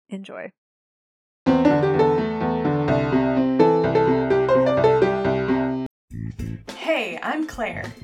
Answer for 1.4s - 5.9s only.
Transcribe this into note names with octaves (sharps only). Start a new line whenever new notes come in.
E2 C4
D4
D3
G4
E2
A4
A3
E2
D3
C2
C3
C4
E3 A4
C2
A4
C3
C2 G4
C5
C3
D5
C2
A4
G3 G4
C2
C3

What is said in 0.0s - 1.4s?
Enjoy.